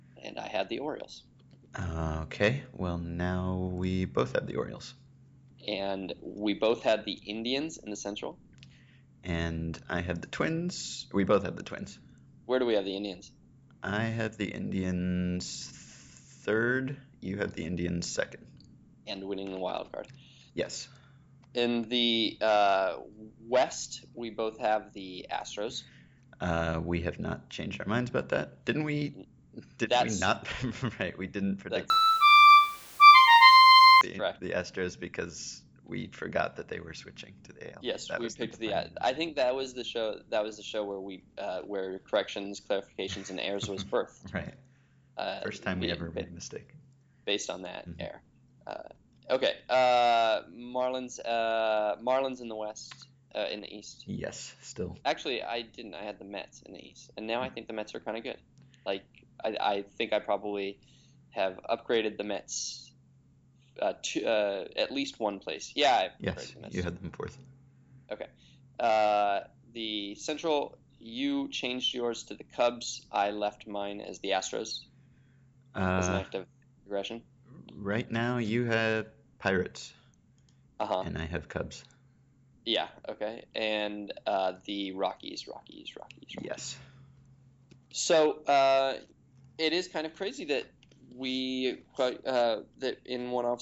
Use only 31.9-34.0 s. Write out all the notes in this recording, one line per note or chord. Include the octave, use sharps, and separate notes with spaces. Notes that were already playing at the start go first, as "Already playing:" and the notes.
Already playing: E6
D6
D6
C6
A#5
C6